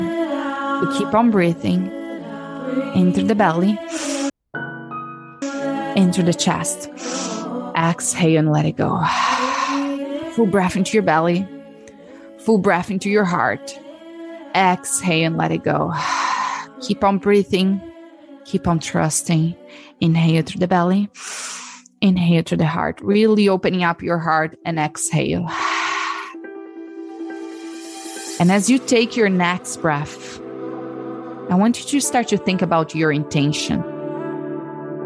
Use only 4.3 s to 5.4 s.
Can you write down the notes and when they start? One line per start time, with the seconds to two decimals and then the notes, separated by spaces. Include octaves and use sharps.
4.54 C#3 E3 A#3 F#6
4.91 D#6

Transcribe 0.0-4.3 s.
We keep on breathing into the belly,